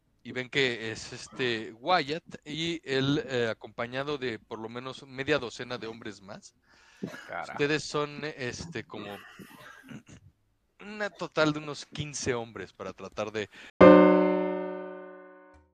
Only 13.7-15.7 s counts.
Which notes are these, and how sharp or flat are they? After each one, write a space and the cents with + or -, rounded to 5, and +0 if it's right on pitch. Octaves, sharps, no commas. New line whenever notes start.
F#3 +0 D4 +35 C5 +0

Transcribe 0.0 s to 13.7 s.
Y ven que es este Wyatt y él eh, acompañado de por lo menos media docena de hombres más. Cara. Ustedes son este como una total de unos 15 hombres para tratar de